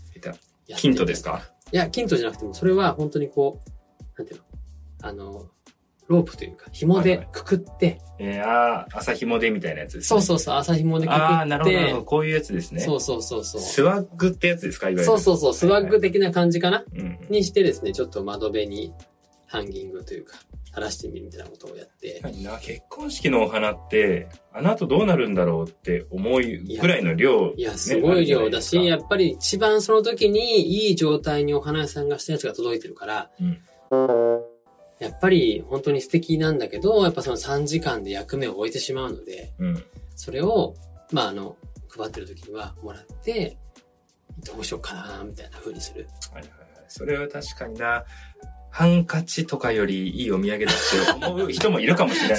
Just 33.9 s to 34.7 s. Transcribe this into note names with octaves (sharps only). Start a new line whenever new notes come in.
C3
B2
A#2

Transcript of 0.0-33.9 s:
いたやってみたりヒントですか？いや、キントじゃなくても、それは本当にこう、なんていうの？あの、ロープというか、紐でくくって、えー、あー、朝紐でみたいなやつです、ね。そうそうそう、朝紐でくくって、あー、なるほどなるほど。こういうやつですね。そうそうそうそう。スワッグってやつですか？いわゆる。そうそうそう、スワッグ的な感じかな、うん。にしてですね、ちょっと窓辺にハンギングというか、垂らしてみるみたいなことをやって、確かにな、結婚式のお花って、あの後どうなるんだろうって思うぐらいの量、いや、すごい量だし、ねやっぱり一番その時にいい状態にお花屋さんがしたやつが届いてるから、うん